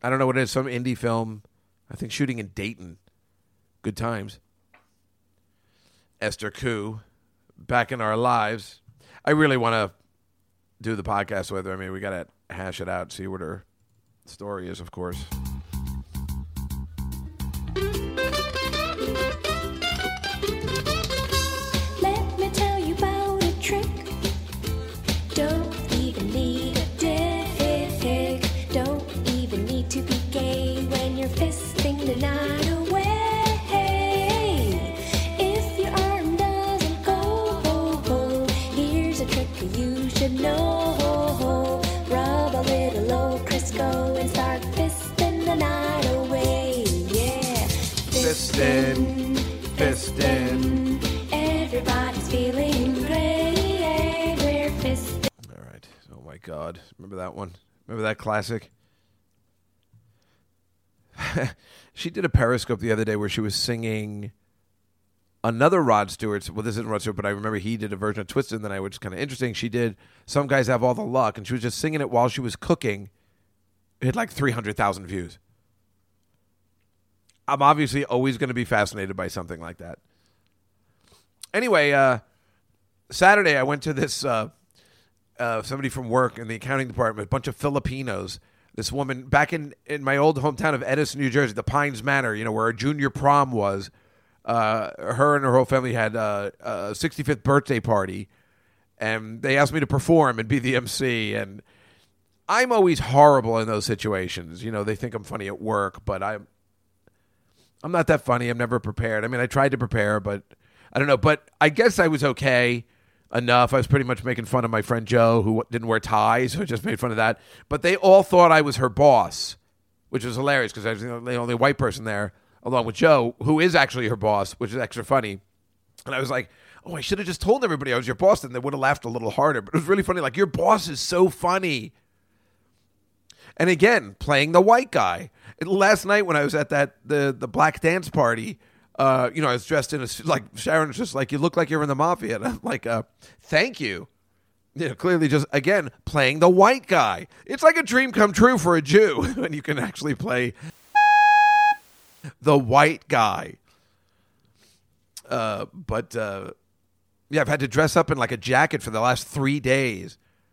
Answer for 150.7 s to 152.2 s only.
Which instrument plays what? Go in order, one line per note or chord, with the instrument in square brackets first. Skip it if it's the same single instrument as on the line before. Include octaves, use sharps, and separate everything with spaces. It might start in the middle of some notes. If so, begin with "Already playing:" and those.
[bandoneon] G#5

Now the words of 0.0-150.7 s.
I don't know what it is. Some indie film. I think shooting in Dayton. Good times. Esther Ku, back in our lives. I really want to do the podcast with her. I mean, we got to hash it out, see what her story is, of course. Fisting, fisting. Everybody's feeling great. Eh? We're fisting. All right. Oh my God. Remember that one? Remember that classic? she did a Periscope the other day where she was singing another Rod Stewart. Well, this isn't Rod Stewart, but I remember he did a version of Twisted in the Night, which is kind of interesting. She did Some Guys Have All the Luck, and she was just singing it while she was cooking. It had like 300,000 views. I'm obviously always going to be fascinated by something like that. Anyway, uh, Saturday I went to this uh, uh, somebody from work in the accounting department, a bunch of Filipinos. This woman back in, in my old hometown of Edison, New Jersey, the Pines Manor, you know, where our junior prom was. Uh, her and her whole family had uh, a 65th birthday party, and they asked me to perform and be the MC. And I'm always horrible in those situations. You know, they think I'm funny at work, but I'm I'm not that funny. I'm never prepared. I mean, I tried to prepare, but I don't know. But I guess I was okay enough. I was pretty much making fun of my friend Joe, who didn't wear ties, so I just made fun of that. But they all thought I was her boss, which was hilarious because I was the only white person there, along with Joe, who is actually her boss, which is extra funny. And I was like, oh, I should have just told everybody I was your boss, and they would have laughed a little harder. But it was really funny. Like, your boss is so funny. And again, playing the white guy. Last night when I was at that the the black dance party, uh, you know, I was dressed in a like Sharon's just like you look like you're in the mafia, and I'm like, uh, thank you. You know, clearly just again playing the white guy. It's like a dream come true for a Jew when you can actually play